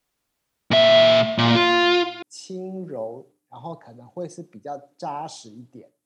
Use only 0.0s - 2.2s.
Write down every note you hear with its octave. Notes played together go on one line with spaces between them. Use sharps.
A#2 E5
A#2
F4